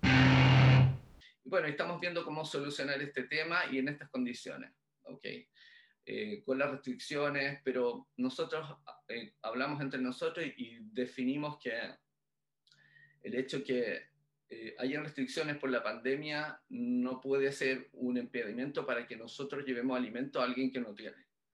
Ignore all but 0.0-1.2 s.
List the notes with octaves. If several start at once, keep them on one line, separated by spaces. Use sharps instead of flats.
F#2 C3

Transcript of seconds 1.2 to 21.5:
Y bueno, estamos viendo cómo solucionar este tema y en estas condiciones. ¿okay? Eh, con las restricciones, pero nosotros eh, hablamos entre nosotros y, y, definimos que el hecho que eh, hayan restricciones por la pandemia no puede ser un impedimento para que nosotros llevemos alimento a alguien que no tiene.